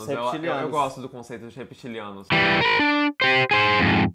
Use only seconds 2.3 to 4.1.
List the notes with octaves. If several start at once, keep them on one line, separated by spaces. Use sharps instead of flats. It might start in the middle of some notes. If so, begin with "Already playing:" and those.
E3 G3
A#4 B5
D4
G4 C5
G#4 C5
F2 G#2